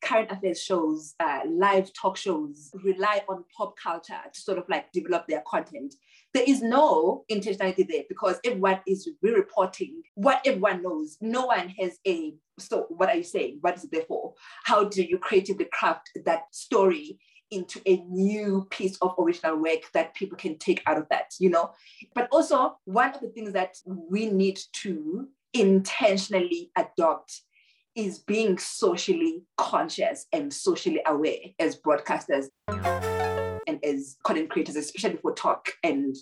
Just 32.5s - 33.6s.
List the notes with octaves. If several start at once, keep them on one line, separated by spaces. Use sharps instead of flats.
F#2 G#3 E6
F#4 C5 F5 G#5
A4
F#5 G#5
C#5